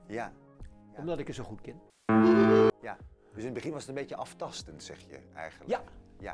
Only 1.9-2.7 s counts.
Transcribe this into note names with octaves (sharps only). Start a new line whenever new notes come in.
A2
F4
G4
A4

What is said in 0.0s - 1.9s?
Ja. ja. Omdat ik haar zo goed ken.